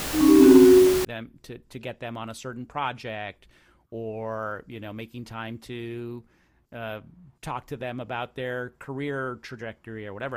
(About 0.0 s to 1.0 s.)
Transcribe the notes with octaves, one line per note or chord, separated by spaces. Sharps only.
D#4
C#4
G4
C4
F#4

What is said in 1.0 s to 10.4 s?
them to, to get them on a certain project or, you know, making time to uh, talk to them about their career trajectory or whatever.